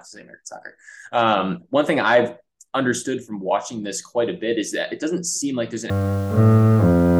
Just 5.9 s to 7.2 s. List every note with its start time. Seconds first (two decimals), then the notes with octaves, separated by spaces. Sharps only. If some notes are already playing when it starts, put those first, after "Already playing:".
Already playing: G2
6.31 A2
6.82 F2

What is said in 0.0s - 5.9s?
to say American soccer. Um, one thing I've understood from watching this quite a bit is that it doesn't seem like there's an